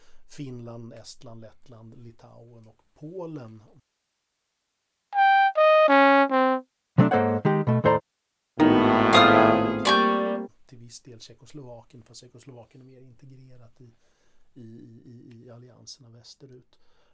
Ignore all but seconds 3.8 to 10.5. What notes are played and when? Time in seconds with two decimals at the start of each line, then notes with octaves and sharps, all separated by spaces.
5.15 G5
5.57 D#5
5.88 C#4
6.30 C4
6.98 C3 F#3 A3 C4 D4
7.11 G#2 A#3 A4 C5 C#5 F#5
7.45 D#3 G#3 G4
7.67 B2 A3
7.84 D#2 A2 A4 C5 D5 A#5
8.60 G#1 A2 D#3 B3 F#4
9.13 A3 B3 C4 F4 G#4 F5 D#6 F6
9.85 G3 A#3 D5 C#6 G6